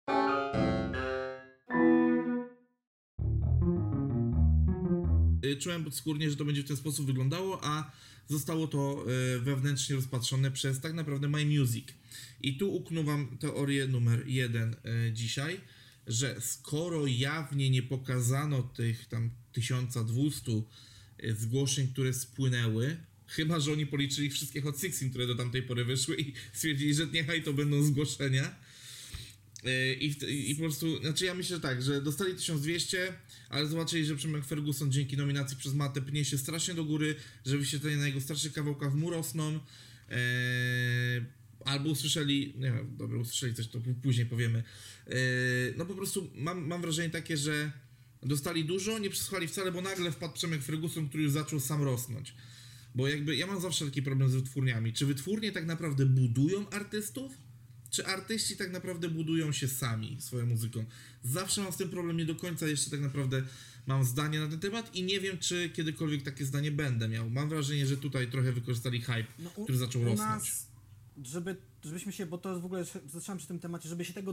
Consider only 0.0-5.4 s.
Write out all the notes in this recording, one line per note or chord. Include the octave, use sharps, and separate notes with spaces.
A3 C#4 G4
C#3 D#6 F6
C2 F2 A2
C3 G#6
E3 B3 B5 A6
D1
E1
F3
G#2
C#3
A#2
D#2
F#3
F3
E2